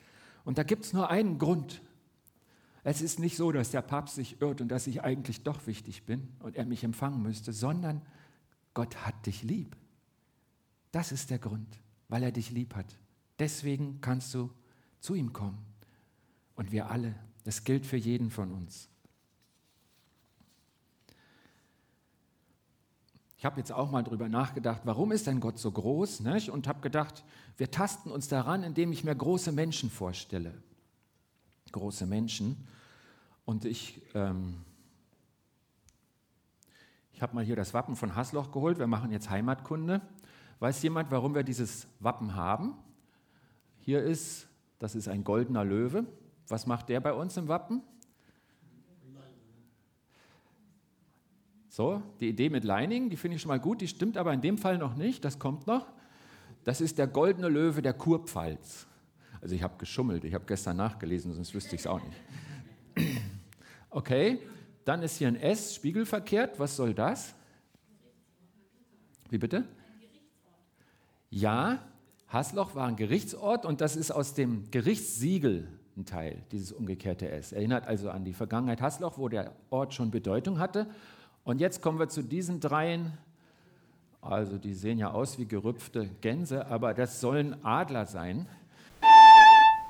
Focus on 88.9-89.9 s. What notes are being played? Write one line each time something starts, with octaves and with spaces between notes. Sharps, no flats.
A5